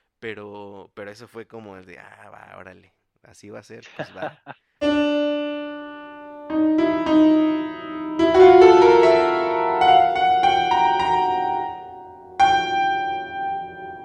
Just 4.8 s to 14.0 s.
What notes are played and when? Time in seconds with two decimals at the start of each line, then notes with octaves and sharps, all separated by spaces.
4.81 D4
6.50 D#4
6.78 E4
7.06 D#4
8.19 E4
8.34 F#4
8.40 F4
8.61 A4
8.82 A#4
9.03 E5
9.81 F#5
9.88 F5
10.16 F#5
10.43 G5
10.71 A#5
10.99 A#5
12.40 G5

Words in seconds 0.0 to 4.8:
pero, pero eso fue como el de, ah, va, órale, así va a ser, pues va.